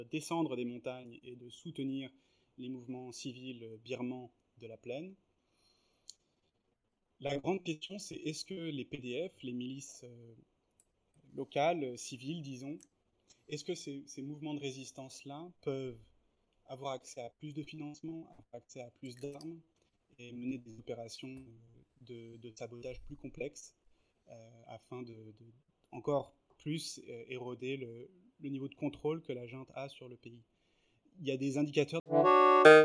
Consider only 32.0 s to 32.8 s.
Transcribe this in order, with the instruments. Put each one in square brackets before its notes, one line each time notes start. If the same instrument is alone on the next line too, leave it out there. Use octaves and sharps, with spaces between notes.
[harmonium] D3 E3
D4 F#4 C#5
[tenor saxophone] D#3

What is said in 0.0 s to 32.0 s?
descendre des montagnes et de soutenir les mouvements civils birmans de la plaine. La grande question, c'est est-ce que les PDF, les milices euh, locales, civiles, disons, est-ce que ces, ces, mouvements de résistance-là peuvent avoir accès à plus de financement, avoir accès à plus d'armes, et mener des opérations euh, de, sabotage plus complexes euh, afin de, encore plus euh, éroder le, niveau de contrôle que la junte a sur le pays. Il y a des indicateurs